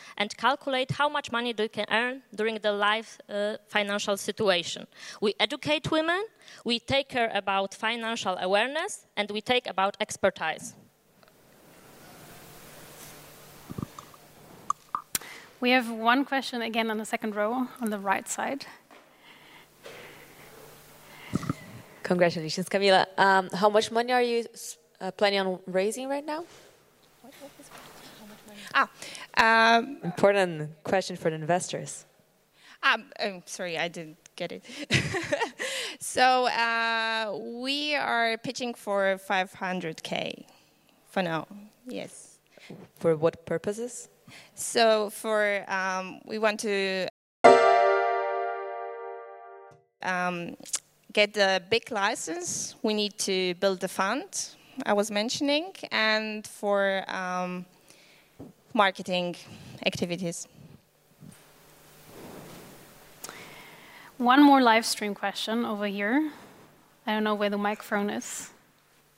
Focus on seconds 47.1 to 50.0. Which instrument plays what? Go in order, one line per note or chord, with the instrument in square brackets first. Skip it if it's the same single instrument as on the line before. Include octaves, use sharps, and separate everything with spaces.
[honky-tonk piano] G4 A#4 D5 E5 F5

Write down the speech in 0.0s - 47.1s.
and calculate how much money they can earn during the life uh, financial situation. We educate women, we take care about financial awareness, and we take about expertise. We have one question again on the second row on the right side. Congratulations, Kamila. Um, how much money are you uh, planning on raising right now? Ah, um, Important question for the investors. um, oh, sorry, I didn't get it. so uh, we are pitching for 500k for now. Yes. For what purposes? So for um, we want to